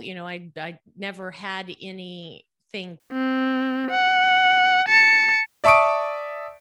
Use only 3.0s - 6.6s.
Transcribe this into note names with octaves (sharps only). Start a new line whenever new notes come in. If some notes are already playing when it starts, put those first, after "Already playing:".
C4
F#5
A5 C#7
D5 E5 A5 C#6 D#6 D7